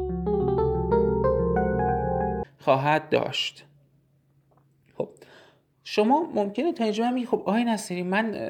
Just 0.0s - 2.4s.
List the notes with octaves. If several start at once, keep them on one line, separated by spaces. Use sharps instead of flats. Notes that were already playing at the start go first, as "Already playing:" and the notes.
Already playing: C#2 F#4
F3
G#3 G#4
G4
C3 F#4
G4
C#2 A4
F3
G#3 A#4
C3
C#2 C5
F3
G#3 F#5
C3
G#5
C#2 G5
F3
G#3 G#5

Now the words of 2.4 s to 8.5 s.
خواهد داشت. خب شما ممکنه تا اینجا میگی خب آقای نصیری من